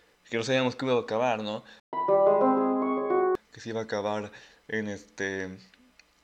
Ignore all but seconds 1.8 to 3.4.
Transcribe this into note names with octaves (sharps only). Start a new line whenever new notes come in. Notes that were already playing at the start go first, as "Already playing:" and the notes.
B5
G3
G#3
C4
G#4
C#6
C#5
F#4